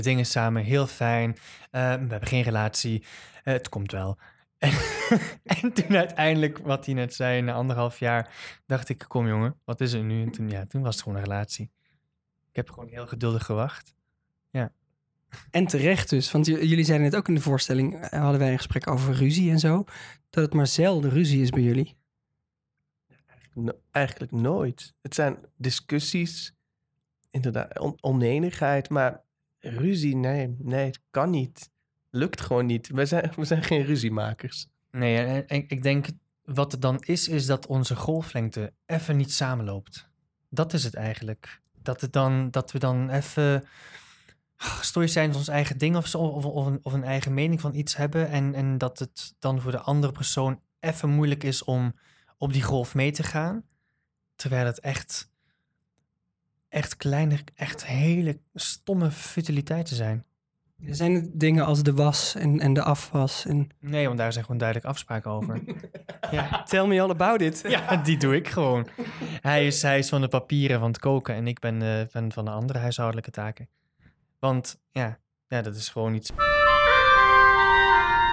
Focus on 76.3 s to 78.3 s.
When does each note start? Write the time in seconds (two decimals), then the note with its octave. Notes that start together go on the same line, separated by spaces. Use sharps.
76.39 D5 E6
76.65 D5 C6
76.78 D6
76.87 A#4
76.91 C5
77.16 G4 C6
77.56 G4 A#5
77.63 C6
77.70 A#5
77.88 C6
77.94 F4 A#5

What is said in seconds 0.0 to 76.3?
dingen samen, heel fijn. Eh, we hebben geen relatie, eh, het komt wel. En, en toen uiteindelijk, wat hij net zei, na anderhalf jaar, dacht ik, kom jongen, wat is er nu? En toen, ja, toen was het gewoon een relatie. Ik heb gewoon heel geduldig gewacht. En terecht dus, want jullie zeiden net ook in de voorstelling, eh, hadden wij een gesprek over ruzie en zo, dat het maar zelden ruzie is bij jullie. No- eigenlijk nooit. Het zijn discussies, inderdaad, on- oneenigheid, maar ruzie, nee, nee, het kan niet. Lukt gewoon niet. We zijn, we zijn geen ruziemakers. Nee, en, en ik denk, wat het dan is, is dat onze golflengte even niet samenloopt. Dat is het eigenlijk. Dat, het dan, dat we dan even story zijn ons eigen ding of of, of, een, of een eigen mening van iets hebben. En, en dat het dan voor de andere persoon even moeilijk is om op die golf mee te gaan. Terwijl het echt, echt kleine, echt hele stomme futiliteiten zijn. Er zijn dingen als de was en, en de afwas. En... Nee, want daar zijn gewoon duidelijk afspraken over. ja. Tell me all about it. Ja, die doe ik gewoon. Hij is, hij is van de papieren van het koken en ik ben eh, van, van de andere huishoudelijke taken. Want ja, ja dat is gewoon iets